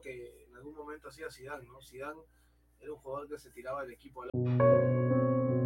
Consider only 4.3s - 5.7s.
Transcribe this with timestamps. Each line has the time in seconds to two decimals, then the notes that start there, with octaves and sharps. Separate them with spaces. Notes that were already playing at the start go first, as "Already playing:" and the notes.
4.34 B2
4.60 C#5
4.72 B2 C5
5.10 C4
5.48 B2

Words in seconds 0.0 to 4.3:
que en algún momento hacía Zidane, ¿no? Zidane era un jugador que se tiraba el equipo al